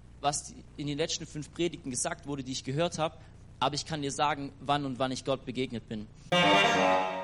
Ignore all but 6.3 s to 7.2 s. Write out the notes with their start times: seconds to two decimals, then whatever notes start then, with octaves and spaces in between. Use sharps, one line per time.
6.32 F3
6.43 G2
6.53 G3
6.64 A#3
6.74 F#2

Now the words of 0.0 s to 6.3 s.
was in den letzten fünf Predigten gesagt wurde, die ich gehört habe, aber ich kann dir sagen, wann und wann ich Gott begegnet bin.